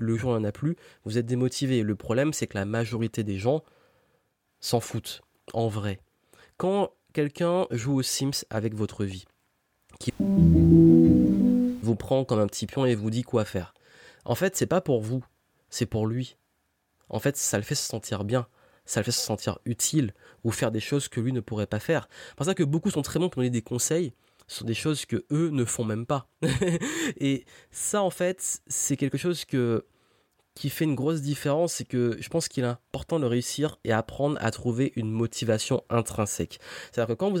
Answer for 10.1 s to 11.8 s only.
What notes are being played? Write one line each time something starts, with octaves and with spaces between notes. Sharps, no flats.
G3
E2
A1
E3
B3
B1
G3
B3